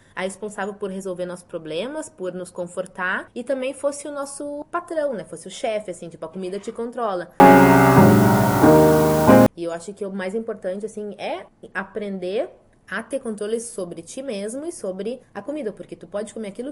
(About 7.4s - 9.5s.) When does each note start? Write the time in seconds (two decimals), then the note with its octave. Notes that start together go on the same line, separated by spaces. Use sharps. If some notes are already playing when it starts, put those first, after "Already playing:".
Already playing: C2 C3 F#3 C#4 G#4
7.96 A#1 G#2 F#3
8.61 D#2 D#3 A#3 D#4
9.27 A#2 G#3 C4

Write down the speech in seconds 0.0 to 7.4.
a responsável por resolver nossos problemas, por nos confortar e também fosse o nosso patrão, né? Fosse o chefe, assim, tipo, a comida te controla.